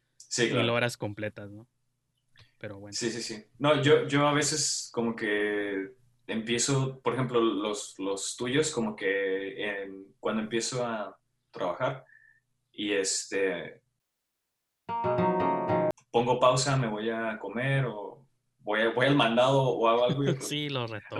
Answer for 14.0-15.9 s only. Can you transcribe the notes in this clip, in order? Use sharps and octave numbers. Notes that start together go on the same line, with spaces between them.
A#3
B2 G#3 B3
F3 F#3 D#4
C#3 A3 A#3 D#5
B2 D#3 F3 G#3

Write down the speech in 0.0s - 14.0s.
Sí, mil horas completas, ¿no? Pero bueno. Sí, sí, sí. No, yo, yo a veces como que empiezo, por ejemplo, los, los tuyos, como que cuando empiezo a trabajar y este,